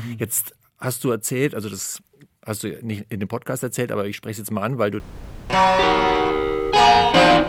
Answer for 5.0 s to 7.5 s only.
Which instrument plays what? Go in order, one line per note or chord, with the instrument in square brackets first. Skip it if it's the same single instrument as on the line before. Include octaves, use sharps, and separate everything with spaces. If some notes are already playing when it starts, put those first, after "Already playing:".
[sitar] B2 F#3
[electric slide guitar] G4 A#4
[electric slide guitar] F2 G#5 [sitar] A#3 B3 G#4
[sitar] E3 F3 C4 [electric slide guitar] D#4 C5 D5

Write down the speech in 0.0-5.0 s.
Jetzt hast du erzählt, also das hast du nicht in dem Podcast erzählt, aber ich spreche es jetzt mal an, weil du